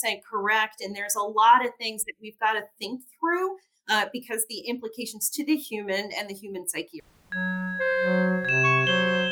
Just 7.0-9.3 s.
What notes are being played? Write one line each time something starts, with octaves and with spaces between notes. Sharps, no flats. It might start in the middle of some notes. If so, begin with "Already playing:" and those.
F#3 G#6
C5
F#3
C3 G#6 E7
C#6
F#3 C5 G7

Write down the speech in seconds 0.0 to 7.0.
correct. And there's a lot of things that we've got to think through uh, because the implications to the human and the human psyche